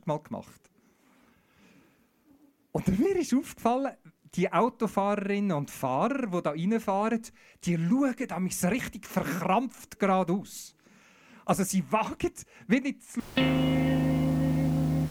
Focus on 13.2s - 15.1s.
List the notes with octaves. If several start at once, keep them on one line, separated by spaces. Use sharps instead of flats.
D#2 C4